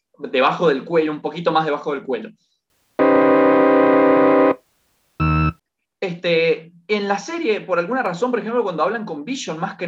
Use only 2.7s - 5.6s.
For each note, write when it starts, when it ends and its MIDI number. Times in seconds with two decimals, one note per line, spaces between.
2.99 4.51 61
2.99 4.51 63
2.99 4.51 67
2.99 4.51 71
2.99 4.51 72
2.99 4.51 75
5.20 5.49 39
5.20 5.49 88